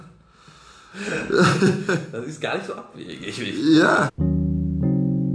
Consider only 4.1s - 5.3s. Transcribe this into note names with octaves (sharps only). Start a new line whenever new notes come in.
D#2 D#3 F#3 C#4
C#3 F#3 C4 D#4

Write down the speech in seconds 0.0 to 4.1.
äh, Das ist gar nicht so abwegig, wie ich Ja.